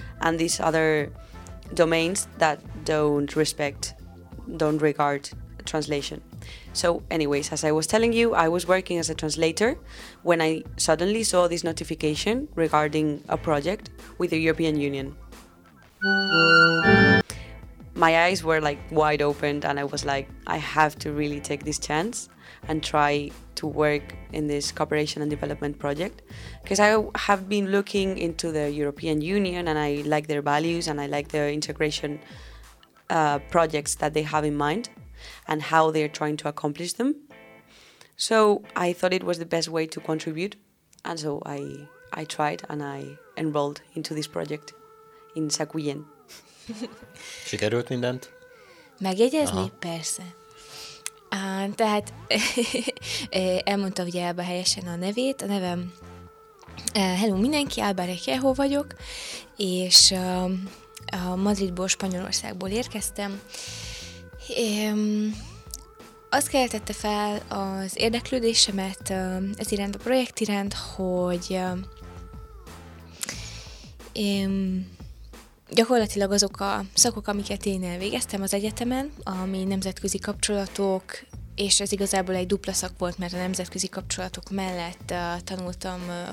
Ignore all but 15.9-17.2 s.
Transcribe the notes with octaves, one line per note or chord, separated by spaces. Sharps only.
G3 F#6
E3 F6
A1 F#2 G3 A3 G5 A6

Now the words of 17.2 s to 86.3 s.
My eyes were like wide open, and I was like, I have to really take this chance and try to work in this cooperation and development project because I have been looking into the European Union and I like their values and I like their integration uh, projects that they have in mind and how they're trying to accomplish them. So I thought it was the best way to contribute, and so I I tried and I enrolled into this project in Sakuyen. Sikerült mindent? Megjegyezni? Aha. Persze. Uh, tehát elmondta ugye Elba helyesen a nevét, a nevem uh, Hello mindenki, Alba Rekeho vagyok, és uh, a Madridból, Spanyolországból érkeztem, azt keltette fel az érdeklődésemet ez iránt, a projekt iránt, hogy én gyakorlatilag azok a szakok, amiket én elvégeztem az egyetemen, ami nemzetközi kapcsolatok, és ez igazából egy dupla szak volt, mert a nemzetközi kapcsolatok mellett uh, tanultam uh,